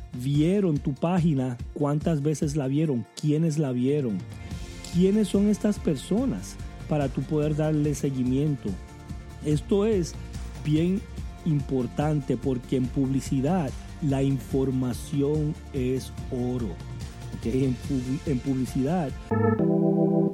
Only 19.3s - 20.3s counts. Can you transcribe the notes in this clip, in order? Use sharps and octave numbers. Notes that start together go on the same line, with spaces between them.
G#2 A#3 A4
E3 G3